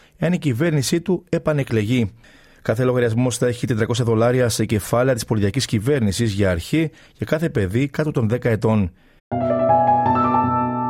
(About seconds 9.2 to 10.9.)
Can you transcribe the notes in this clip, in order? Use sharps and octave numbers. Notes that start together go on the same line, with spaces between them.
B2 F5
E5
D5
E5
B2 G#5
G#5
B2 A5
E6
D6
A5
B2